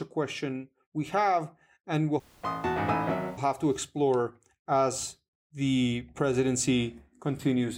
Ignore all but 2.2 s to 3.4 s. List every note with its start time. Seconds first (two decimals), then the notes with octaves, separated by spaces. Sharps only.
2.43 A1 C6 D#6
2.64 E2 F#4 A5
2.76 A1 G#2
2.88 A1 A2 D#4 G#5 E6
3.07 G#1 F#3 E5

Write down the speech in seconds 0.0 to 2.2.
a question we have and we'll